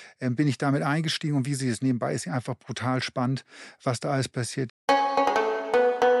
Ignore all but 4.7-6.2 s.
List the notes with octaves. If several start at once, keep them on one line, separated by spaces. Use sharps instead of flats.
C#4
C#4
G#3
A3
B3
B3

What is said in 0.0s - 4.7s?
äh, bin ich damit eingestiegen und wie sie es nebenbei ist, einfach brutal spannend, was da alles passiert.